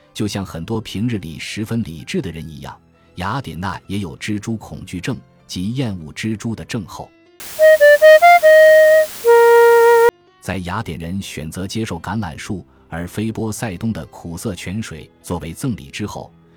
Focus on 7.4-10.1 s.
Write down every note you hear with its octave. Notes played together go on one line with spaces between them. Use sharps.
D#5
D5
D#5
F5
D#5
A#4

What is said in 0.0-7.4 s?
就像很多平日里十分理智的人一样，雅典娜也有蜘蛛恐惧症及厌恶蜘蛛的症候。